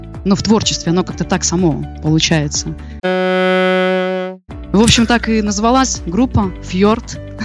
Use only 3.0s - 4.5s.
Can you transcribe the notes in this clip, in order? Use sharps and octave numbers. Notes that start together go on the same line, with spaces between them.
F#3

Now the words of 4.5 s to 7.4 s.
В общем, так и назвалась группа «Фьорд».